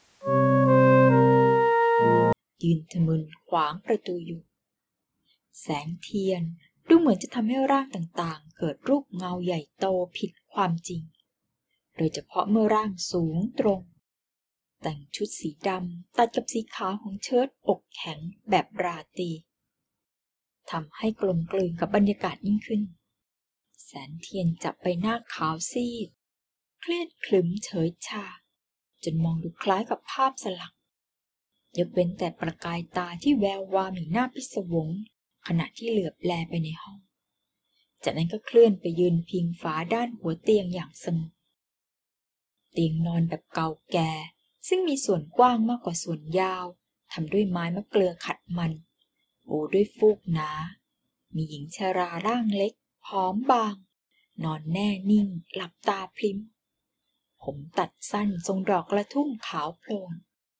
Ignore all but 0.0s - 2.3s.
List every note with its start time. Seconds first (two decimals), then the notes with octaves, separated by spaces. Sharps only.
0.23 C3 G3 C#5
0.66 C5
1.11 A#4
1.99 A#2 F3 G#3